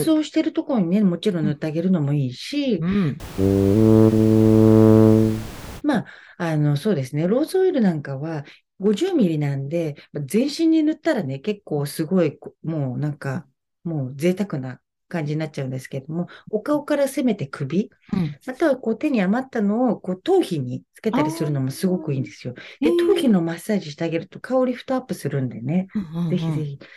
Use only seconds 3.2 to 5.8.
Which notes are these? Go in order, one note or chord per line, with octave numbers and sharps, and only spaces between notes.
G2
A2
A2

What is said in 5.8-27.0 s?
まあ、あの、そうですね、ローズオイルなんかは 50ミリなんで、全身に塗ったらね、結構すごい、もうなんか、もう贅沢な感じになっちゃうんですけども、お顔からせめて首、うんまたはこう手に余ったのをこう頭皮につけたりするのもすごくいいんですよ。で、頭皮のマッサージしてあげると香りフトアップするんでね。ぜひぜひ。